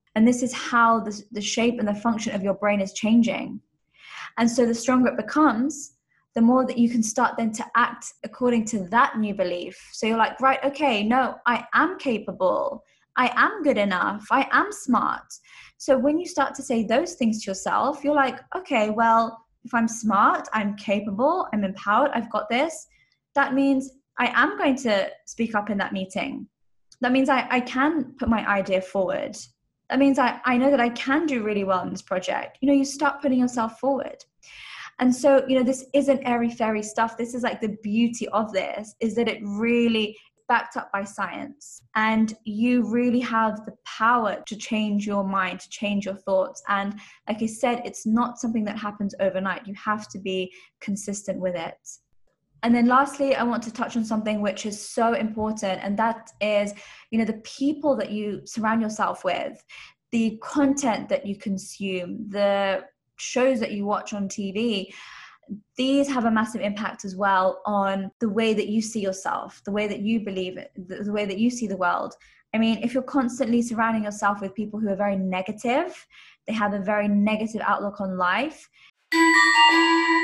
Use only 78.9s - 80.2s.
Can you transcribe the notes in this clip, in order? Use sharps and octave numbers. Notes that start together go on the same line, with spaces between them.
E4 B6
D6 A#6
A#5
E4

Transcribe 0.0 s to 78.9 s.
And this is how the, the shape and the function of your brain is changing. And so the stronger it becomes, the more that you can start then to act according to that new belief. So you're like, right, okay, no, I am capable. I am good enough. I am smart. So when you start to say those things to yourself, you're like, okay, well, if I'm smart, I'm capable, I'm empowered, I've got this, that means I am going to speak up in that meeting. That means I, I can put my idea forward. That means I, I know that I can do really well in this project. You know, you start putting yourself forward. And so, you know, this isn't airy fairy stuff. This is like the beauty of this is that it really backed up by science. And you really have the power to change your mind to change your thoughts. And like i said it's not something that happens overnight. You have to be consistent with it. And then lastly, I want to touch on something which is so important, and that is, you know, the people that you surround yourself with, the content that you consume, the shows that you watch on TV. These have a massive impact as well on the way that you see yourself, the way that you believe it, the way that you see the world. I mean, if you're constantly surrounding yourself with people who are very negative, they have a very negative outlook on life,